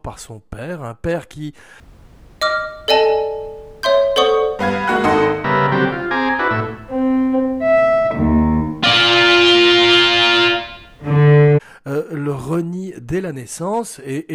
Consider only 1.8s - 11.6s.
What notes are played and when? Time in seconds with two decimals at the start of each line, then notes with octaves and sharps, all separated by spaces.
2.41 D#5 D6 F6
2.88 A4 D5 D#5 G#5 A5
3.83 C#5 E5 C6 G6
4.16 A4 C5 D5 F#5 C#6 D#6
4.59 G2 B3 F5 G#6
4.88 G#3 A#3 F#4 F#5 F#6
5.04 G#1 D#3 A4 D#5 F#5 C6
5.44 C#3 G3 B3 A#4 E5
5.72 D3 F#3 G3 C4 G4
5.92 F4
6.11 C4 G#4 G#5 A#5 D6
6.39 D4 E4 F#4 B4
6.50 A2 E5
6.90 C4
7.62 E5
8.15 D#2
8.84 F4 D5
11.06 D3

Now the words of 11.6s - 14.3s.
euh, le renie dès la naissance et